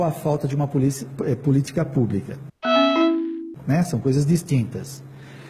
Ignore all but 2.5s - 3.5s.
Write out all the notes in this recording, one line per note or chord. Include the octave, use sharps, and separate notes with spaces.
B3 E5
C#4
E4